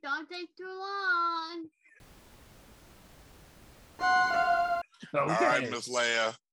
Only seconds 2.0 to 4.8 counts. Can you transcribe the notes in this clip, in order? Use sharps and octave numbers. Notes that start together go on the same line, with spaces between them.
F#5 C6
F5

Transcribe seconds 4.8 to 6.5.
Okay. All right, Miss Leia.